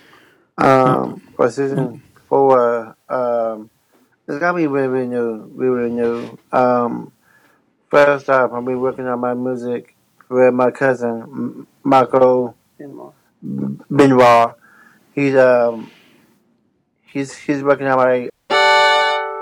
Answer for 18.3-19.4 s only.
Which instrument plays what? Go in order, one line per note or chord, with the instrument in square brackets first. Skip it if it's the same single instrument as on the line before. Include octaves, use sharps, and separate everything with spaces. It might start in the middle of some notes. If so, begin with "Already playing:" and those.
[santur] G4 A4 [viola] D5 F#5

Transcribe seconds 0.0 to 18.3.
Um, for season four, um, It's gotta be really, really new, really, really new. Um, first off, I've be working on my music with my cousin M- Marco Denmark. Benoit. He's um, he's he's working on my